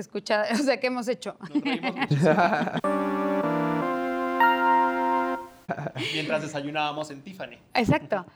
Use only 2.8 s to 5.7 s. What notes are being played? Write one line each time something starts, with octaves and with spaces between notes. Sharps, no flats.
G3 C#4 D4 D5
E3 A#3 D4
C4 F4
A#5 F6